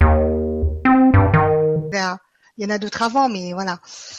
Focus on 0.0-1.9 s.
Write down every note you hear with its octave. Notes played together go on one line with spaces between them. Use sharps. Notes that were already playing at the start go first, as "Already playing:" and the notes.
D#2
C4
G2
D#3